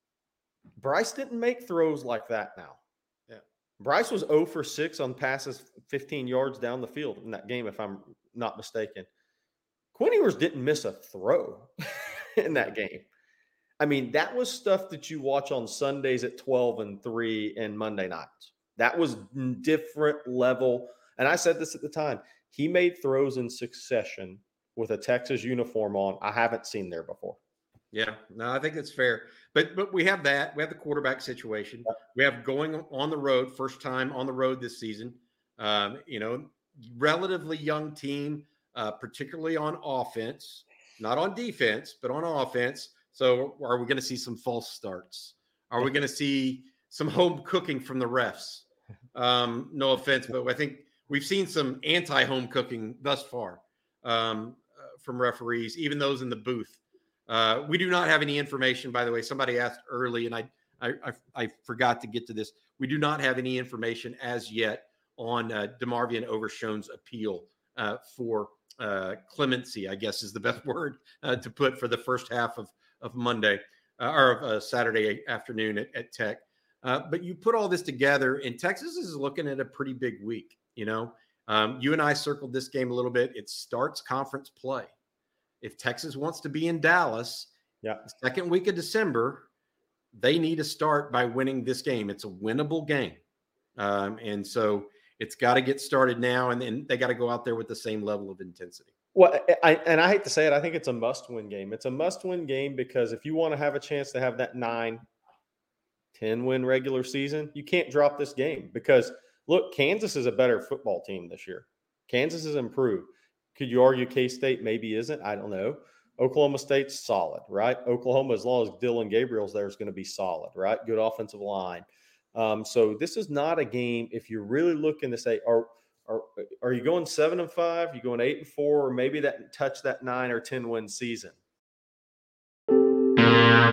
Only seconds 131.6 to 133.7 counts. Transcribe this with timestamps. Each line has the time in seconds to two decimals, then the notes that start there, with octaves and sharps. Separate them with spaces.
132.69 C4 G4 A4
133.18 A#2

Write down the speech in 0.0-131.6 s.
Bryce didn't make throws like that. Now, yeah, Bryce was 0 for 6 on passes 15 yards down the field in that game, if I'm not mistaken. Quinn Ewers didn't miss a throw in that game. I mean, that was stuff that you watch on Sundays at 12 and 3 and Monday nights. That was different level. And I said this at the time. He made throws in succession with a Texas uniform on. I haven't seen there before. Yeah, no, I think it's fair. But but we have that. We have the quarterback situation. We have going on the road, first time on the road this season. Um, you know, relatively young team, uh, particularly on offense, not on defense, but on offense. So are we going to see some false starts? Are we going to see some home cooking from the refs? Um, no offense, but I think we've seen some anti-home cooking thus far um, uh, from referees, even those in the booth. Uh, we do not have any information, by the way. Somebody asked early, and I, I, I, I forgot to get to this. We do not have any information as yet on uh, DeMarvion Overshown's appeal uh, for uh, clemency. I guess is the best word uh, to put for the first half of of Monday uh, or of uh, Saturday afternoon at, at Tech. Uh, but you put all this together, and Texas is looking at a pretty big week. You know, um, you and I circled this game a little bit. It starts conference play. If Texas wants to be in Dallas, yeah, second week of December, they need to start by winning this game. It's a winnable game, um, and so it's got to get started now, and then they got to go out there with the same level of intensity. Well, I, and I hate to say it, I think it's a must-win game. It's a must-win game because if you want to have a chance to have that nine, 10 win regular season, you can't drop this game because look, Kansas is a better football team this year. Kansas has improved. Could you argue K State maybe isn't? I don't know. Oklahoma State's solid, right? Oklahoma, as long as Dillon Gabriel's there, is going to be solid, right? Good offensive line. Um, so this is not a game. If you're really looking to say, are are are you going seven and five? You going eight and four, or maybe that touch that nine or ten win season,